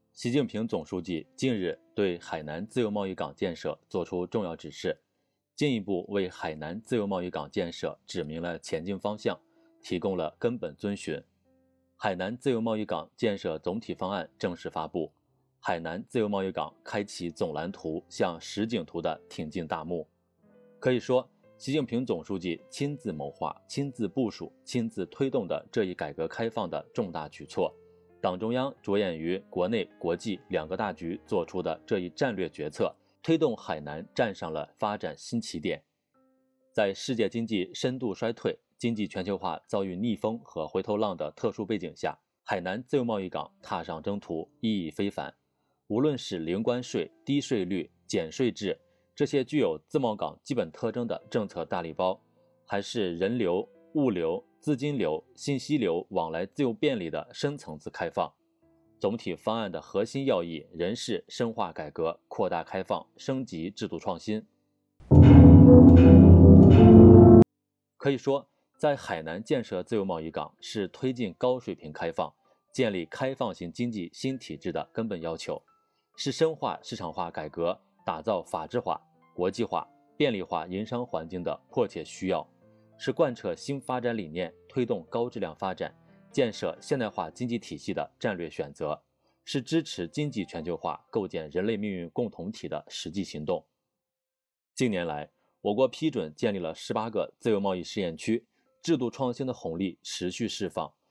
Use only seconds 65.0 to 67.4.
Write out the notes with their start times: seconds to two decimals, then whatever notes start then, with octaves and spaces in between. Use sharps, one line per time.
65.11 E1
65.30 E2 C#3 E3
65.48 E1
65.66 E2 C#3 E3
65.85 F2
66.03 C3 E3 G3
66.22 F2
66.40 C3 E3 G3
66.59 B1
66.78 A2 F3 A3
66.96 B1
67.13 A2 F3 A3